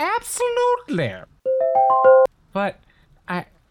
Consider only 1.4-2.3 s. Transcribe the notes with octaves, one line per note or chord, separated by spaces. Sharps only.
C5
E5
G5
C6
C5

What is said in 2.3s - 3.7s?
But I